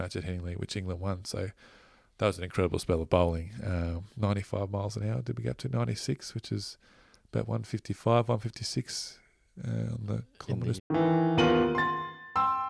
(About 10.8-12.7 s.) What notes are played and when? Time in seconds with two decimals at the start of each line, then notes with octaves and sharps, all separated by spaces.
10.90 D#3 E3
11.37 D#2 B3 F4 A#4 D#7 F#7
11.75 C6 A6
12.36 G5 C6 E6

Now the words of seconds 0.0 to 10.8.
match at Headingley, which England won. So that was an incredible spell of bowling. Um, 95 miles an hour. Did we get up to 96, which is about 155, 156 uh, on the kilometres